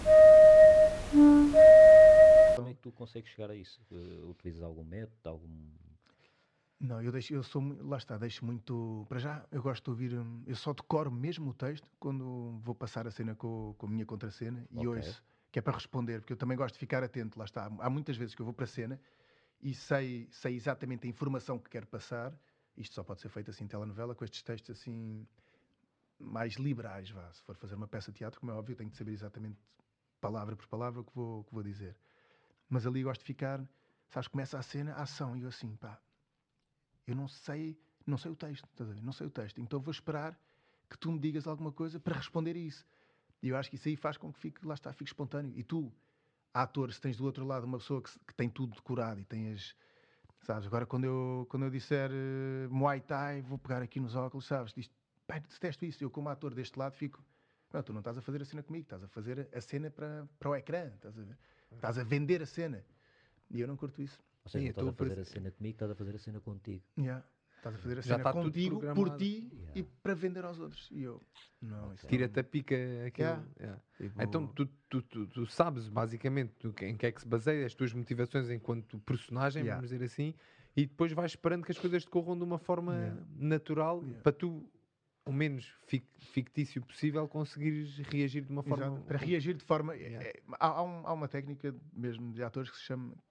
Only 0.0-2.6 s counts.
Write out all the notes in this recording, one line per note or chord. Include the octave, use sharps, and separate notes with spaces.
D#5
D4
D#5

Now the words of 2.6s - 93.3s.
forma é que tu consegues chegar a isso? Uh, utilizas algum método, algum não, eu deixo, eu sou, lá está, deixo muito. Para já, eu gosto de ouvir. Hum, eu só decoro mesmo o texto quando vou passar a cena com, com a minha contracena e okay. ouço, que é para responder, porque eu também gosto de ficar atento, lá está. Há muitas vezes que eu vou para a cena e sei, sei exatamente a informação que quero passar. Isto só pode ser feito assim em telenovela, com estes textos assim mais liberais, vá. Se for fazer uma peça de teatro, como é óbvio, tenho de saber exatamente palavra por palavra o que vou, que vou dizer. Mas ali gosto de ficar, sabes, começa a cena, a ação, e eu assim, pá, eu não sei, não sei o texto, estás a ver? Não sei o texto. Então vou esperar que tu me digas alguma coisa para responder a isso. E eu acho que isso aí faz com que fique, lá está, fique espontâneo. E tu, ator, se tens do outro lado uma pessoa que, que tem tudo decorado e tens, sabes, agora quando eu, quando eu disser uh, Muay Thai, vou pegar aqui nos óculos, sabes, diz, pai, detesto isso. Eu, como ator deste lado, fico, não, tu não estás a fazer a cena comigo, estás a fazer a cena para, para o ecrã, estás a, estás a vender a cena. E eu não curto isso. Ou seja, Sim, estás a fazer a cena comigo, estás a fazer a cena contigo. Yeah. Estás a fazer a cena está contigo, por ti yeah. e para vender aos outros. E eu, não, okay. Tira-te a pica aquilo. Yeah. Yeah. Tipo... Então tu, tu, tu, tu, sabes basicamente em que é que se baseia as tuas motivações enquanto personagem, vamos dizer assim, e depois vais esperando que as coisas decorram de uma forma natural para tu o menos fictício possível conseguires reagir de uma forma. Exato. Para reagir de forma. Yeah. É, há, um, há, uma técnica mesmo de atores que se chama